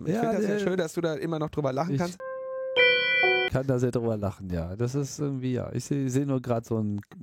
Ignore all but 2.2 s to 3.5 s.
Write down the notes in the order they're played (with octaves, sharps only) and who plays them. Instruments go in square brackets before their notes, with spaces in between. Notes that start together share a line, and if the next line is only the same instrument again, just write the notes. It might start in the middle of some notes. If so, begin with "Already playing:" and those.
Already playing: [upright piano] C5
[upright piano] B4 [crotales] F#6 B6 D7 G7
[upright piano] F#4